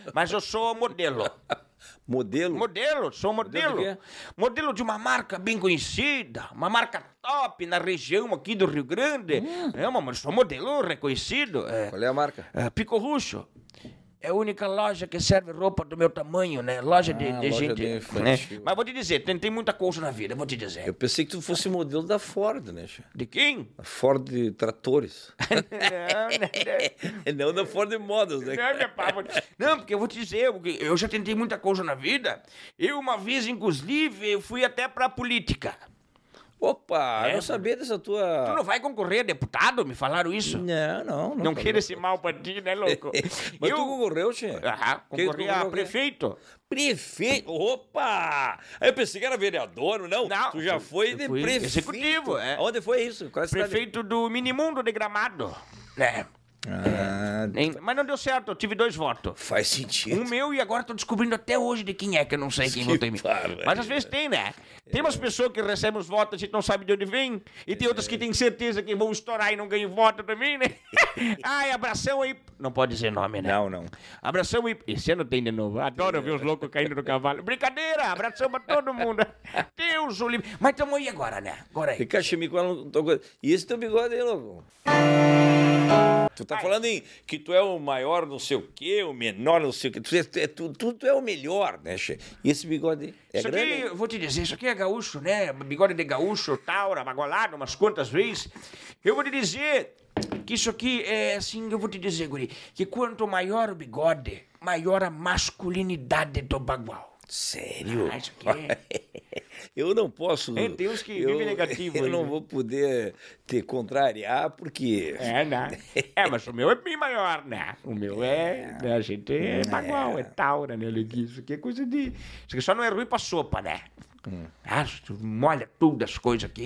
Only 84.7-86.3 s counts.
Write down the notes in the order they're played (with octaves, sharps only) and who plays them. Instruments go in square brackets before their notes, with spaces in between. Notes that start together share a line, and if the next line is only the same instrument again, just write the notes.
[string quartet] D3 E3 F4 [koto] D4
[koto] G#3 E4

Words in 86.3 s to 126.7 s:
Tu tá falando em que tu é o maior não sei o quê, o menor não sei o quê. É- tu, é- tu, tu- tu é o melhor, né, che? E esse bigode? É isso grande? aqui, eu vou te dizer, isso aqui é gaúcho, né? Bigode de gaúcho, taura, magolado, umas quantas vezes. Eu vou te dizer que isso aqui é assim, eu vou te dizer, guri, que quanto maior o bigode, maior a masculinidade do bagual. Sério? Ah, isso aqui Eu não posso. É, tem uns que eu, vivem negativo Eu aí, não né? vou poder te contrariar, porque. É, né? É, mas o meu é bem maior, né? O meu é. né, A gente é bagual, é taura, né? Isso aqui é coisa de. Isso aqui só não é ruim pra sopa, né? Ah, tu molha tudo as coisas aqui.